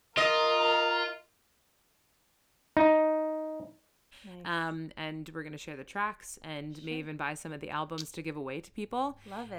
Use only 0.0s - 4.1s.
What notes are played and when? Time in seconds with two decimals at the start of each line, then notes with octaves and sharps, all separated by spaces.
0.17 F4 A#4 D#5 A#5
2.77 D#4